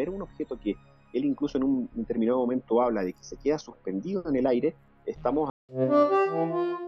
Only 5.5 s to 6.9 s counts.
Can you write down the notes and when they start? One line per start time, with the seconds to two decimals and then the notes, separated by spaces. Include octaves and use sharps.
5.71 C3
5.87 D4
6.10 G4
6.28 E3
6.50 F4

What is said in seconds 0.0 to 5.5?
ver un objeto que él incluso en un determinado momento habla de que se queda suspendido en el aire, estamos